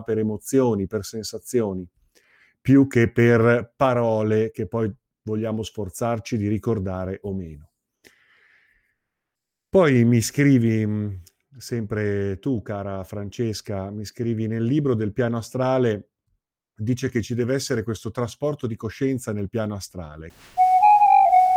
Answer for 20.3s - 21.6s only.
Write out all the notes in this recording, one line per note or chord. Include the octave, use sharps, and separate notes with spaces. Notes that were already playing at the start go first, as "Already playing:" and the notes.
F#5
G#5
G5
F5
F#5